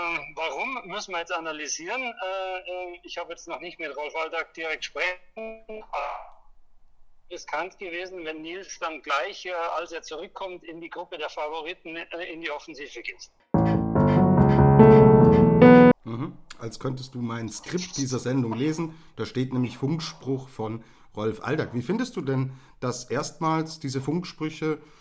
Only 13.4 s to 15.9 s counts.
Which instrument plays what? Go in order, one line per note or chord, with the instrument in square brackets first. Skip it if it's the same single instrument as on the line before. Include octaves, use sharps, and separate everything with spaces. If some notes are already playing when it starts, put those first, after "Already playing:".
[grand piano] A1
A1
G1
F#3
C#2
C#2
B1 A3
B1
E2
E2
B1 B3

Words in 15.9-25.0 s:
Mhm. Als könntest du mein Skript dieser Sendung lesen. Da steht nämlich Funkspruch von Rolf Aldag. Wie findest du denn, dass erstmals diese Funksprüche